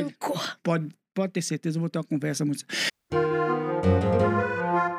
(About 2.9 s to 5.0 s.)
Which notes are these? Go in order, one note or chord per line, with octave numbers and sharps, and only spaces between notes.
D#3 F4
F4
B3
F3
F#2 F3 F#3
G#2 F3 G#3
A#3
G#2 G#3 F4
B4
F3
F4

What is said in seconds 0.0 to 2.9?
Arrancou. Pode, pode ter certeza, eu vou ter uma conversa muito.